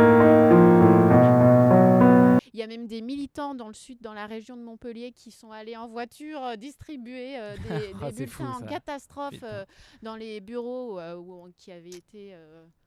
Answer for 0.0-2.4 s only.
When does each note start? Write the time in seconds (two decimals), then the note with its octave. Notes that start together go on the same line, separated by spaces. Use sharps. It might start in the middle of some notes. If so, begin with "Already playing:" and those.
Already playing: A2 A#3 D#4
0.20 D#4
0.51 F3
0.80 A2
1.10 B2
1.40 B2
1.71 F#3
2.01 B3